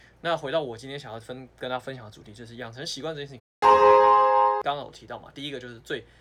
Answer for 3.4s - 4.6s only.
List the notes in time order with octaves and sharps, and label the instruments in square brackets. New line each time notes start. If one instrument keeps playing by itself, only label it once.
[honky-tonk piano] G#4 C5 A#5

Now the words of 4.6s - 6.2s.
刚刚有提到嘛，第一个就是最